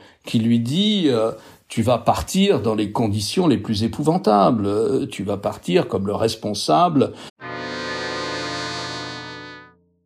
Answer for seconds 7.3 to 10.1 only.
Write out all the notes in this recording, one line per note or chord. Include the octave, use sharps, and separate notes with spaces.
F2 B2 D3 F3 B3 D4 D#4